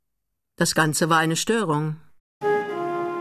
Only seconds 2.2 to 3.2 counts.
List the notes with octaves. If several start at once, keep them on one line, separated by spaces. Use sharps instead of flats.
G#4
F4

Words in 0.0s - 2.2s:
Das Ganze war eine Störung,